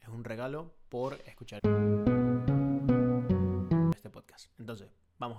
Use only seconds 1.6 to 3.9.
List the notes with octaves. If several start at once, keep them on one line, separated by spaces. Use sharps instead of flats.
G#2 G#3
B2 B3
C#3 C#4
B2 B3
F#2 F#3
E3